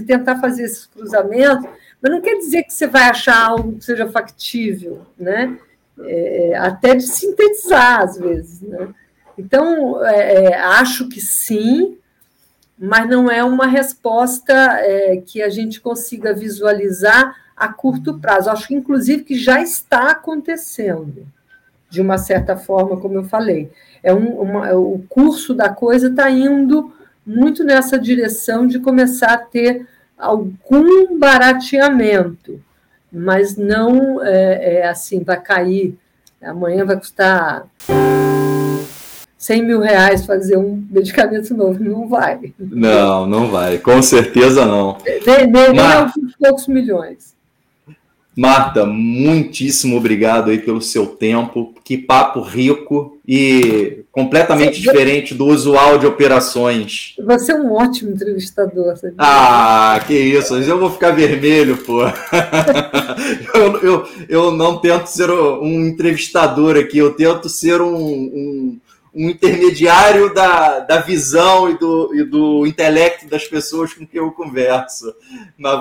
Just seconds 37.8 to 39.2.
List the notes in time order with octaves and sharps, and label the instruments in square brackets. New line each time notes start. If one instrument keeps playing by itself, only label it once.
[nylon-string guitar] D3 C4 G4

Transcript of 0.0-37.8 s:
e tentar fazer esses cruzamentos, mas não quer dizer que você vai achar algo que seja factível, né? É, até de sintetizar, às vezes. Né? Então, é, é acho que sim, mas não é uma resposta é, que a gente consiga visualizar a curto prazo. Acho inclusive, que já está acontecendo de uma certa forma, como eu falei. É um, uma, o curso da coisa está indo muito nessa direção de começar a ter algum barateamento, mas não é, é assim, vai cair, amanhã vai custar